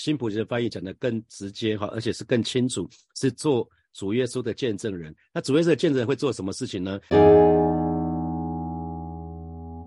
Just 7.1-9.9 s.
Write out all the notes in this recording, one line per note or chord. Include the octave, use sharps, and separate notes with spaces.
E2 D#4 G#4 D5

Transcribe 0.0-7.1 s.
新普吉的翻译讲的更直接哈，而且是更清楚，是做。主耶稣的见证人，那主耶稣的见证人会做什么事情呢？